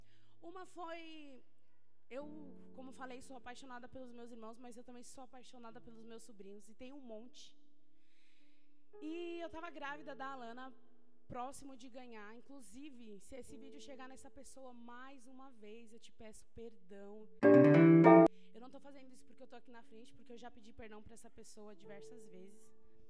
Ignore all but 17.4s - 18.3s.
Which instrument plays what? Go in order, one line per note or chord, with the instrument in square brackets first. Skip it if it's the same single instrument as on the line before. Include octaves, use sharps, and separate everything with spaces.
[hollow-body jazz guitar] A#2 [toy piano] D4 G4 D5
[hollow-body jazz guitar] C3
D3
E3
[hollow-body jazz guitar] F3 [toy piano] E4 A4 E5 G5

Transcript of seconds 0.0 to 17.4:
Uma foi eu, como falei, sou apaixonada pelos meus irmãos, mas eu também sou apaixonada pelos meus sobrinhos e tenho um monte. E eu estava grávida da Alana, próximo de ganhar. Inclusive, se esse vídeo chegar nessa pessoa mais uma vez, eu te peço perdão.